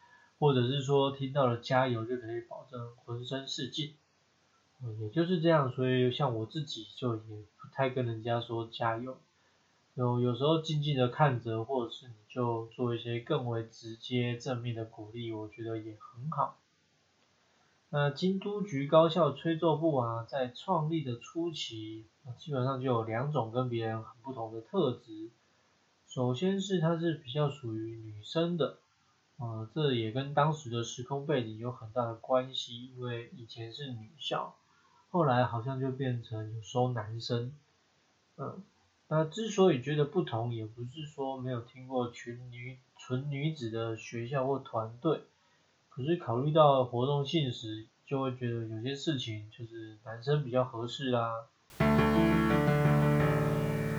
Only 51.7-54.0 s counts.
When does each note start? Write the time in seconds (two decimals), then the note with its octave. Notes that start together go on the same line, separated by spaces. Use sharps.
51.80 D2 A3
51.98 D2
52.16 E3
52.32 E3
52.50 D3
52.67 D3
52.85 D2
53.02 D3
53.20 A1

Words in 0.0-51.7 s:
或者是说听到了加油就可以保证浑身是劲？嗯，也就是这样，所以像我自己就也不太跟人家说加油。有有时候静静的看着，或者是你就做一些更为直接正面的鼓励，我觉得也很好。那京都局高校吹奏部啊，在创立的初期，基本上就有两种跟别人很不同的特质。首先是它是比较属于女生的，呃，这也跟当时的时空背景有很大的关系，因为以前是女校，后来好像就变成有收男生。嗯，那之所以觉得不同，也不是说没有听过群女纯女子的学校或团队。可是考虑到活动性时，就会觉得有些事情就是男生比较合适啦。